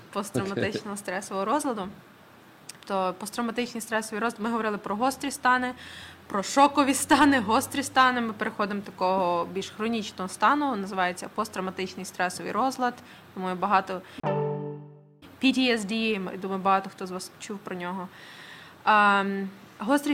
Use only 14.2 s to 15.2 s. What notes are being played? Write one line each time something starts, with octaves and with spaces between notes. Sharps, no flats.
D3 G3 D4 A4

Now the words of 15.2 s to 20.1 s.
PTSD, думаю, багато хто з вас чув про нього. Гострі